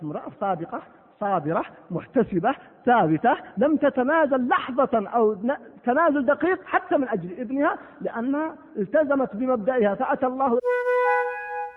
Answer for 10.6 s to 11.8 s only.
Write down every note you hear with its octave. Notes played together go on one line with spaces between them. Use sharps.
B4
B4
G#5
G#5
B4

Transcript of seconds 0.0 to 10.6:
امرأة صادقة صابرة محتسبة ثابتة لم تتنازل لحظة أو تنازل دقيق حتى من أجل ابنها لأنها التزمت بمبدئها. فأتى الله